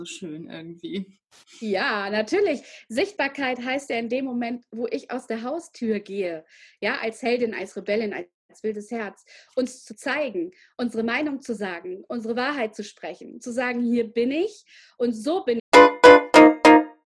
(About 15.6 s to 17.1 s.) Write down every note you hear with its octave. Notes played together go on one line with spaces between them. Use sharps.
G#3 D4 F4 B4
G#3 D4 F4 B4
F3 A#3 D#4
F3 A#3 D#4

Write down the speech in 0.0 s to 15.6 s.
schön irgendwie. Ja, natürlich. Sichtbarkeit heißt ja in dem Moment, wo ich aus der Haustür gehe, ja, als Heldin, als Rebellin, als als wildes Herz, uns zu zeigen, unsere Meinung zu sagen, unsere Wahrheit zu sprechen, zu sagen, hier bin ich und so bin